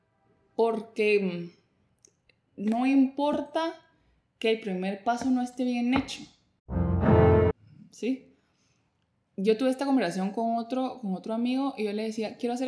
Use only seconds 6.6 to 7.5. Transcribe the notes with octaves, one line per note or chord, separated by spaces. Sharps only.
C2 F2
F2 A2 C3 D#3 A3